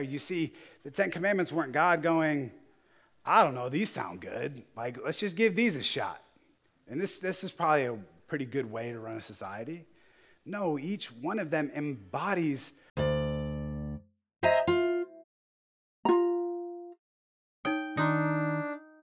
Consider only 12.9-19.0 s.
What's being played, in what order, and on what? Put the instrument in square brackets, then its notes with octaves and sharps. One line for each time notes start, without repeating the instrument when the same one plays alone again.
[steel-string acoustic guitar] D2 D5
C5 D#5 E5 G#5 A#5
F4
[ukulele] F4 A#5
[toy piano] D#4 C#5 D#6 [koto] G5
[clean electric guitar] D#3 [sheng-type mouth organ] D4 [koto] D#4 [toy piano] F4 C6 D6